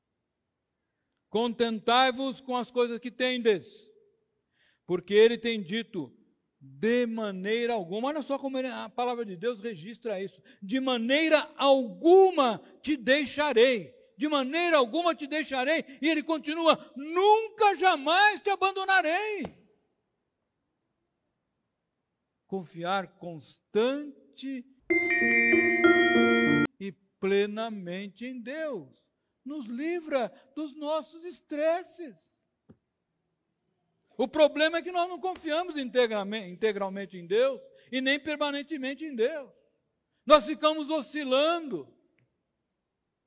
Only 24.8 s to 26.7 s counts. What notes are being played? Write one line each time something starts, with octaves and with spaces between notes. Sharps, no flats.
F4 C7
A#6 D7
A#3
C7
F4 A#6
F4 F6
A#3
D3